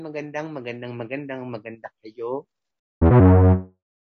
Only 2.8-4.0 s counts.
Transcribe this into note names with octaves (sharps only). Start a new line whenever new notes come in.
E2
B2
F#2